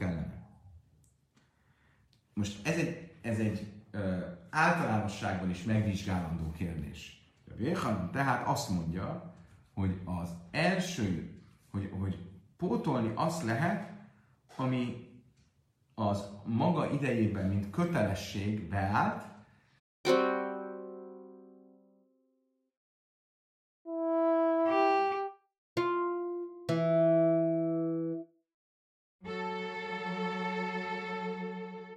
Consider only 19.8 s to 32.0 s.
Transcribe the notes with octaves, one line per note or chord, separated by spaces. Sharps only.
G3 C4 F#4 G5
E4
G4
F4
E3
F#3 A4